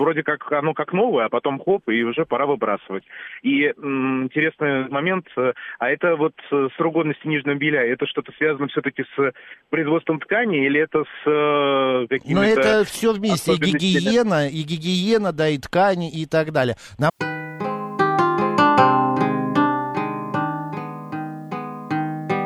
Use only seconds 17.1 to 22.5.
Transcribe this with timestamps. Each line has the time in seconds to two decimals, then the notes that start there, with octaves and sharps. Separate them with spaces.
17.20 D#3 B4
17.60 G#3 C4
17.99 D#3 G4
18.19 F4
18.38 G#3 C4
18.58 D4
18.78 C3 C4
19.16 D#3 G#3
19.55 C3 D4
19.95 D#3 G#3
20.34 D#3 D4
20.73 G#3 B3
21.12 D#3
21.51 G#3 B3
21.91 D#3
22.30 G3 B3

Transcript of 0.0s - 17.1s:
вроде как оно как новое, а потом хоп, и уже пора выбрасывать. И м, интересный момент, э, а это вот э, срок годности нижнего белья, это что-то связано все-таки с производством ткани или это с э, какими-то... Но это все вместе, и гигиена, и гигиена, да, и ткани, и так далее. На